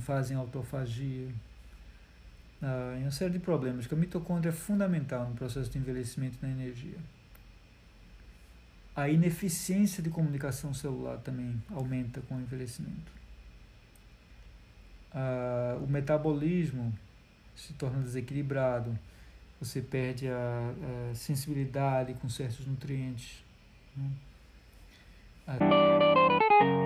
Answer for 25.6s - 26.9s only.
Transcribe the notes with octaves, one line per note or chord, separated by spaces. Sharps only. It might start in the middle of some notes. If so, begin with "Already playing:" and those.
Already playing: G2 E3 G3 B3 D4
D5
D5
C5
B4
A4
G#4
F#2 C#3 A#4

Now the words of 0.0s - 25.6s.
fazem autofagia. Ah, uma série de problemas, que a mitocôndria é fundamental no processo de envelhecimento da energia. A ineficiência de comunicação celular também aumenta com o envelhecimento. Ah, o metabolismo se torna desequilibrado, você perde a, a sensibilidade com certos nutrientes, né? a